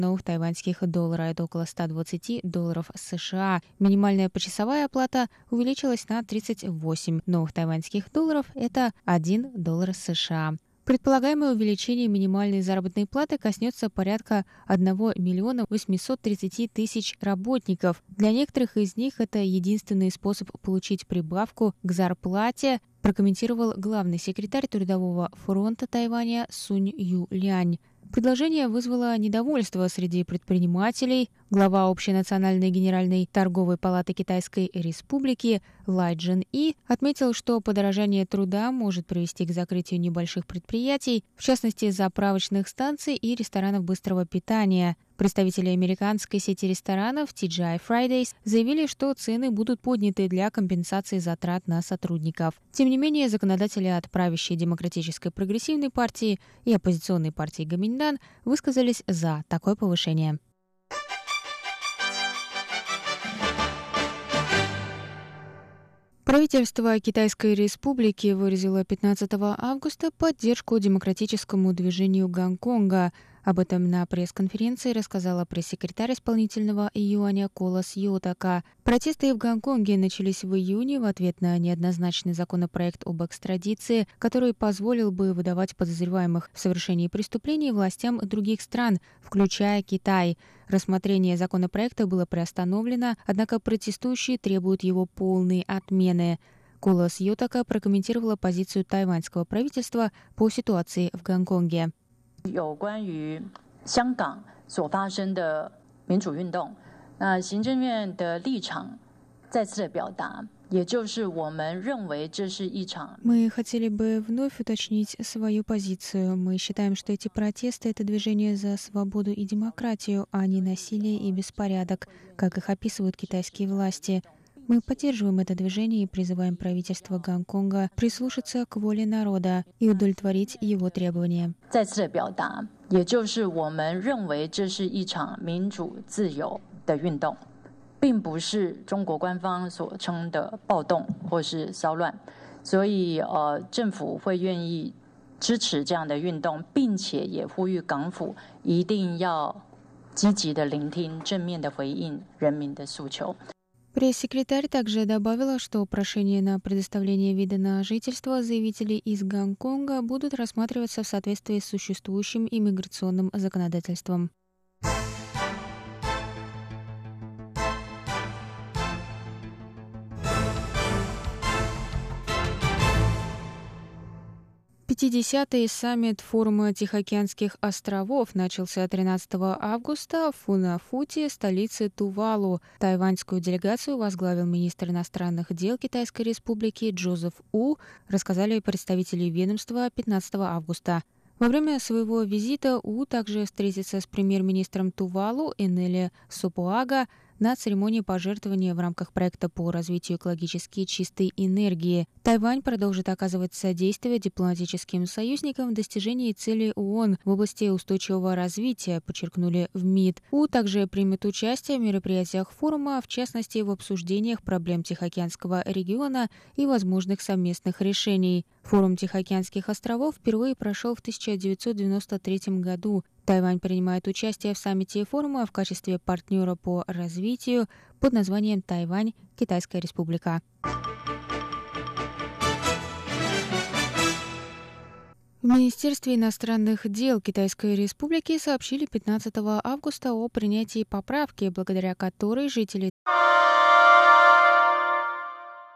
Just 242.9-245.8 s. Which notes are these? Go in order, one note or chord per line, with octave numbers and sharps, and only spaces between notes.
D#4 F4 C5 D5 C6 D6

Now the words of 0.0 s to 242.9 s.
новых тайваньских доллара, это около 120 долларов США. Минимальная почасовая оплата увеличилась на 38 новых тайваньских долларов, это 1 доллар США. Предполагаемое увеличение минимальной заработной платы коснется порядка 1 миллиона 830 тысяч работников. Для некоторых из них это единственный способ получить прибавку к зарплате, прокомментировал главный секретарь Трудового фронта Тайваня Сунь Ю Лянь. Предложение вызвало недовольство среди предпринимателей. Глава Общенациональной генеральной торговой палаты Китайской Республики Лай Джин И отметил, что подорожание труда может привести к закрытию небольших предприятий, в частности заправочных станций и ресторанов быстрого питания– Представители американской сети ресторанов TGI Fridays заявили, что цены будут подняты для компенсации затрат на сотрудников. Тем не менее, законодатели от правящей демократической прогрессивной партии и оппозиционной партии Гаминьдан высказались за такое повышение. Правительство Китайской Республики выразило 15 августа поддержку демократическому движению Гонконга– об этом на пресс-конференции рассказала пресс-секретарь исполнительного юаня Колос Йотака. Протесты в Гонконге начались в июне в ответ на неоднозначный законопроект об экстрадиции, который позволил бы выдавать подозреваемых в совершении преступлений властям других стран, включая Китай. Рассмотрение законопроекта было приостановлено, однако протестующие требуют его полной отмены. Колос Йотака прокомментировала позицию тайваньского правительства по ситуации в Гонконге. 有关于香港所发生的民主运动，那行政院的立场再次的表达，也就是我们认为这是一场。Мы хотели бы вновь уточнить свою позицию. Мы считаем, что эти протесты — это движение за свободу и демократию, а не насилие и беспорядок, как их описывают китайские власти. Мы поддерживаем это движение и призываем правительство Гонконга прислушаться к воле народа и удовлетворить его требования. 再次的表达，也就是我们认为这是一场民主自由的运动，并不是中国官方所称的暴动或是骚乱。所以，呃，政府会愿意支持这样的运动，并且也呼吁港府一定要积极的聆听、正面的回应人民的诉求。Пресс-секретарь также добавила, что прошения на предоставление вида на жительство заявителей из Гонконга будут рассматриваться в соответствии с существующим иммиграционным законодательством. 50-й саммит форума Тихоокеанских островов начался 13 августа в Фунафуте, столице Тувалу. Тайваньскую делегацию возглавил министр иностранных дел Китайской республики Джозеф У, рассказали представители ведомства 15 августа. Во время своего визита У также встретится с премьер-министром Тувалу Энели Супуага, на церемонии пожертвования в рамках проекта по развитию экологически чистой энергии. Тайвань продолжит оказывать содействие дипломатическим союзникам в достижении целей ООН в области устойчивого развития, подчеркнули в МИД. У также примет участие в мероприятиях форума, в частности в обсуждениях проблем Тихоокеанского региона и возможных совместных решений. Форум Тихоокеанских островов впервые прошел в 1993 году. Тайвань принимает участие в саммите форума в качестве партнера по развитию под названием Тайвань, Китайская республика. В Министерстве иностранных дел Китайской Республики сообщили 15 августа о принятии поправки, благодаря которой жители